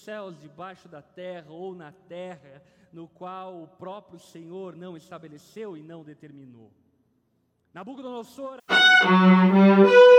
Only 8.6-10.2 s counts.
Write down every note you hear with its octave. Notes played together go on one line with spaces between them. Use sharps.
F#5
F#3
G3
B4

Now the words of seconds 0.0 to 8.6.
céus, debaixo da terra ou na terra, no qual o próprio Senhor não estabeleceu e não determinou. Nabucodonosor,